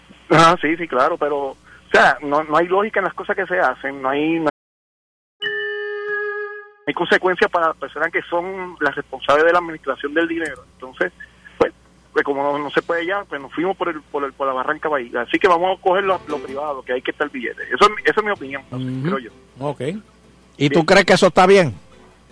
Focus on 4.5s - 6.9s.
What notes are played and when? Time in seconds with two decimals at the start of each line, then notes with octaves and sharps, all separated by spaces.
5.42 G#4 A6 A#6 F#7
6.08 G#6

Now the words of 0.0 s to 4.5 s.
Ah, sí, sí, claro, pero... O sea, no, no hay lógica en las cosas que se hacen, no hay no